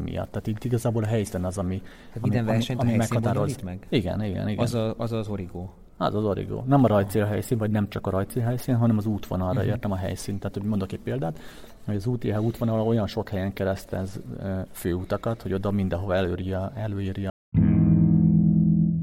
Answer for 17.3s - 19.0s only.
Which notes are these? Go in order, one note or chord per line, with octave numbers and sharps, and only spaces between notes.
G#1 E2 G#2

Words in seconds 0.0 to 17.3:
miatt. Tehát itt igazából a helyszín az, ami, Tehát minden ami, versenyt ami, ami meghatároz. meg? Igen, igen, igen. Az, a, az az origó. Az az origó. Nem a rajcél helyszín, vagy nem csak a rajcél helyszín, hanem az útvonalra uh-huh. értem a helyszín. Tehát, hogy mondok egy példát, hogy az UTH útvonal olyan sok helyen keresztez főutakat, hogy oda mindenhol előírja, előírja